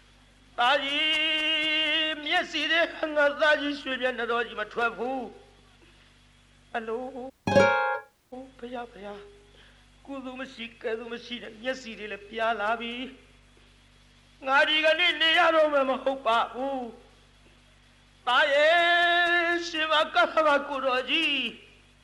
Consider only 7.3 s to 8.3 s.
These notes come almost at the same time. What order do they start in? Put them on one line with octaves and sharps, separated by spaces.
G#5 C5 C#5 A#4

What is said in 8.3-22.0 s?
ဖယားဖယားကုသူမရှိကဲသူမရှိတဲ့မျက်စီတွေလည်းပြားလာပြီငါဒီကနေ့နေရတော့မှမဟုတ်ပါဘူးသားရဲ့ရှင်မကသဘာကိုတော်ကြီး